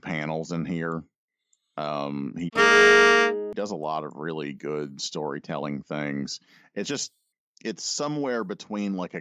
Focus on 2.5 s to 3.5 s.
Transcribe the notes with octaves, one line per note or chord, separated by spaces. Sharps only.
G#3 A#3 D#4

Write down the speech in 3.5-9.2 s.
does a lot of really good storytelling things. It's just it's somewhere between like a